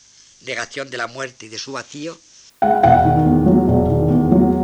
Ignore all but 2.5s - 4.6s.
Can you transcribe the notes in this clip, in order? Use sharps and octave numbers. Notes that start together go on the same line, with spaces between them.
G#3 F#5
E1 F#5
D#3
E2
F#3
E1
D#3
E2
F#3